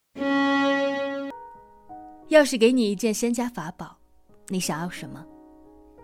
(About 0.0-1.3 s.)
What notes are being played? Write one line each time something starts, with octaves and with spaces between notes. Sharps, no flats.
C#4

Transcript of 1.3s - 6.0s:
要是给你一件仙家法宝，你想要什么？